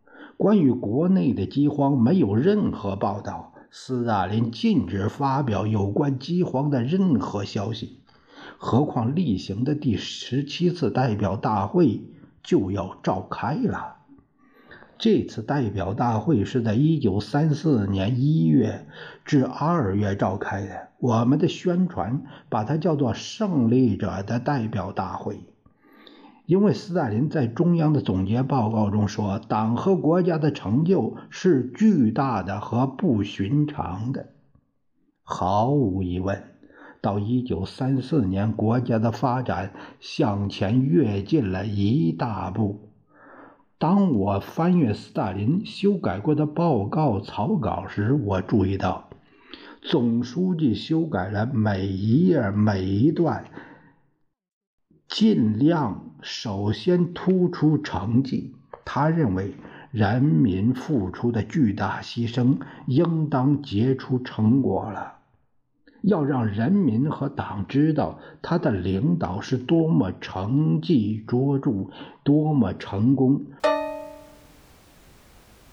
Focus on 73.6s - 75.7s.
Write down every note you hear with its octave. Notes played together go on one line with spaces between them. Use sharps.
D4 D5 D#5